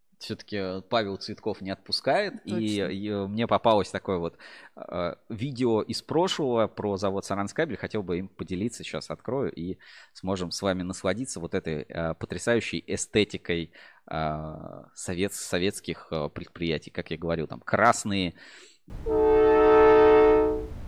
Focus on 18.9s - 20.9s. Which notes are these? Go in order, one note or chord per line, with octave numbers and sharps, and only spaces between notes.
D#4 F#4 A4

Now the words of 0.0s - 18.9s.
Все-таки Павел Цветков не отпускает, и, Точно. и мне попалось такое вот э, видео из прошлого про завод Саранск кабель. Хотел бы им поделиться, сейчас открою и сможем с вами насладиться вот этой э, потрясающей эстетикой э, совет, советских э, предприятий, как я говорил, там красные э,